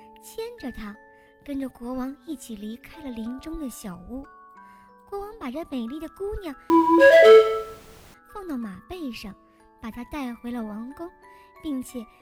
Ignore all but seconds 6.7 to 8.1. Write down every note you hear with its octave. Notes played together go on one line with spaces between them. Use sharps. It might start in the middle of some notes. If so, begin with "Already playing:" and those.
Already playing: E4
C#5
E5
A4